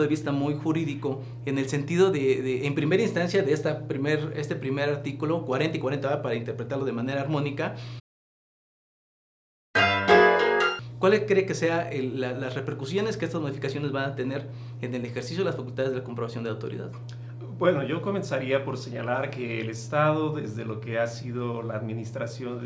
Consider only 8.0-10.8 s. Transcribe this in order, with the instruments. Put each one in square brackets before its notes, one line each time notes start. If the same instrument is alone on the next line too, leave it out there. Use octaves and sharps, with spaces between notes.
[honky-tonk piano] G2 G6 [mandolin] B4 E5 F5
[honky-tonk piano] F#3 G#4 B4 [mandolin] A#3 E4 D5
[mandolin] A#3
F6